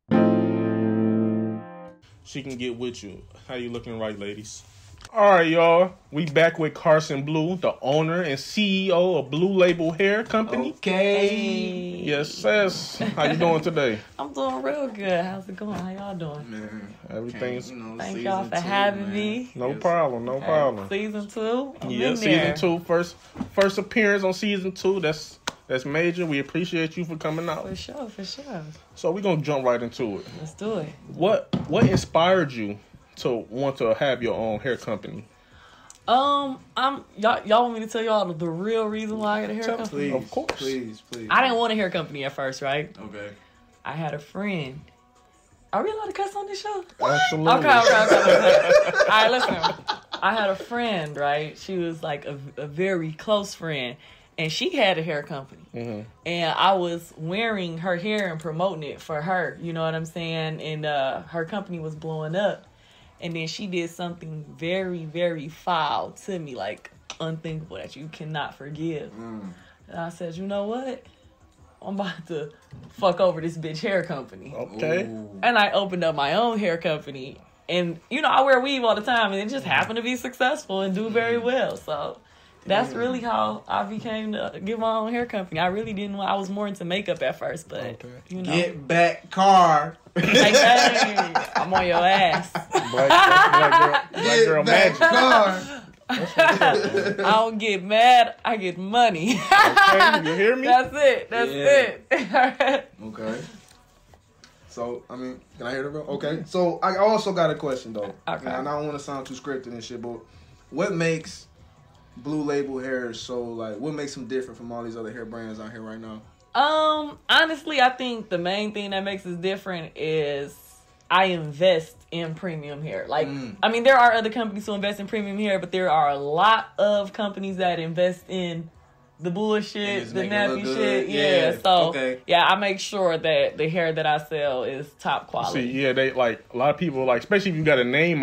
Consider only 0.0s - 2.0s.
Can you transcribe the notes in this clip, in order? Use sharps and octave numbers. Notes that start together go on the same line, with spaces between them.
A2 F3 A3 C4 D#4